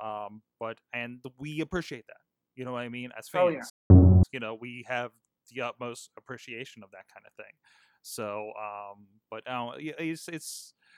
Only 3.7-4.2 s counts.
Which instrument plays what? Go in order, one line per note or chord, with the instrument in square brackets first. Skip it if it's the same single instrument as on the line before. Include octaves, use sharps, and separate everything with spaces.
[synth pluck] F#2